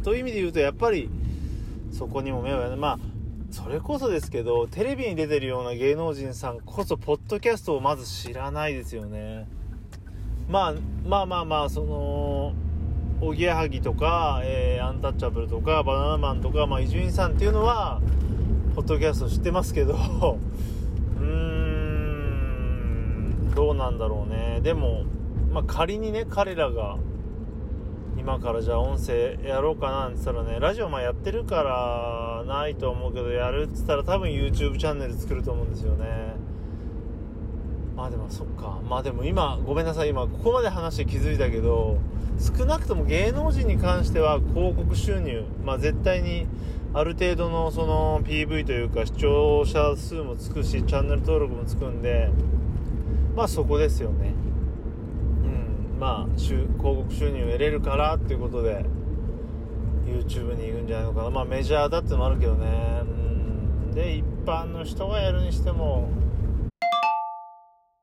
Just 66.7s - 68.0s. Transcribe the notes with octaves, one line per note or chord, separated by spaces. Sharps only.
F5
D6
A5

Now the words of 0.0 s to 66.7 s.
という意味で言うとやっぱりそこにも目をやる。まあそれこそですけど、テレビに出てるような芸能人さんこそ、ポッドキャストをまず知らないですよね。まあ、まあまあまあ、その、おぎやはぎとか、えー、アンタッチャブルとか、バナナマンとか、まあ、伊集院さんっていうのは、ポッドキャスト知ってますけど、どうなんだろうね。でも、まあ、仮にね、彼らが、今からじゃあ音声やろうかなって言ったらね、ラジオまあやってるからないと思うけど、やるって言ったら多分 YouTube チャンネル作ると思うんですよね。まあでもそっか。まあでも今、ごめんなさい、今ここまで話して気づいたけど、少なくとも芸能人に関しては広告収入、まあ絶対に ある程度のその PV というか視聴者数もつくし、チャンネル登録もつくんで、まあそこですよね。うん。まあ、広告収入を得れるからっていうことで YouTube に行くんじゃないのかな。まあメジャーだってのもあるけどね。うん。で一般の人がやるにしても